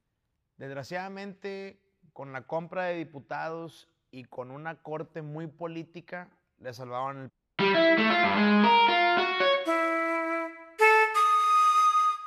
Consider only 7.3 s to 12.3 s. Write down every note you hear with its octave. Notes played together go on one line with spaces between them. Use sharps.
G3
E4
A3
F4
G2
G#3
A#4
F4
F#4
C#5
E4
A4
D#6